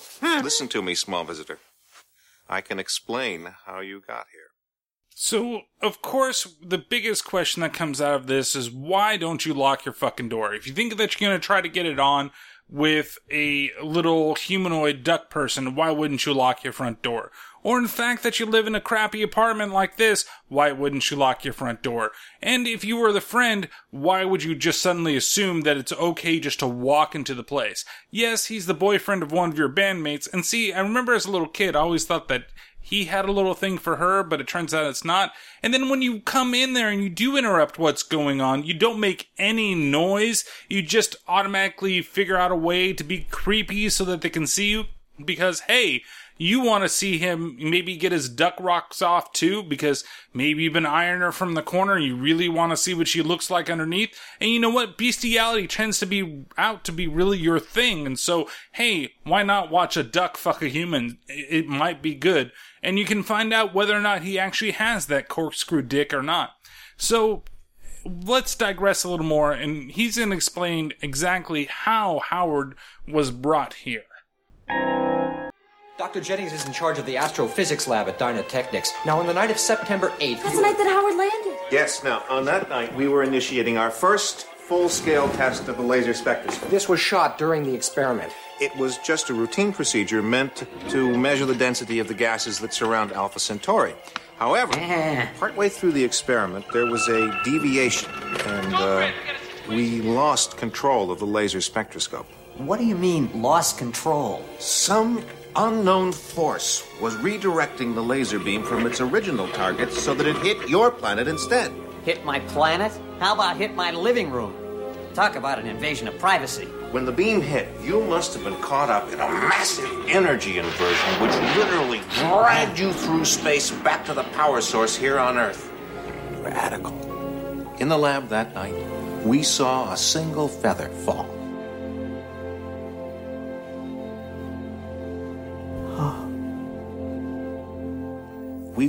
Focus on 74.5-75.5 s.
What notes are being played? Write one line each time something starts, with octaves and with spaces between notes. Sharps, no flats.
G2 E3 C4 G#5 A#5